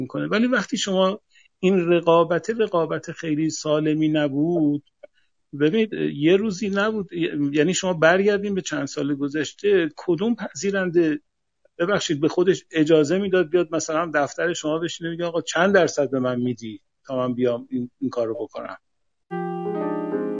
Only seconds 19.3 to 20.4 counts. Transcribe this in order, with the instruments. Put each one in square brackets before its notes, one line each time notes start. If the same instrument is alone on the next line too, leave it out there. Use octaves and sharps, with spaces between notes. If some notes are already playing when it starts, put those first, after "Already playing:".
Already playing: [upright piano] F3 [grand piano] G4
[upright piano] G#3
[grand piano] D#4
D4
[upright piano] G#3 [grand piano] C4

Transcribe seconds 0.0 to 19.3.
می‌کنه. ولی وقتی شما این رقابت رقابت خیلی سالمی نبود. ببینید یه روزی نبود. یعنی شما برگردیم به چند سال گذشته کدوم پذیرنده؟ ببخشید به خودش اجازه می‌داد بیاد مثلا دفتر شما بشینه میگه آقا چند درصد به من میدی تا من بیام این, این کار رو بکنم؟